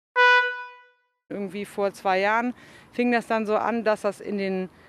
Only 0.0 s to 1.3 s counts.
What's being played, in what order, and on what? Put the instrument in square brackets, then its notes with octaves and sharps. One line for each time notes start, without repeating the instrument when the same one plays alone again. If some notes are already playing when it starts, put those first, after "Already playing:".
[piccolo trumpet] B4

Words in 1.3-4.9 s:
Irgendwie vor zwei Jahren fing das dann so an, dass das in den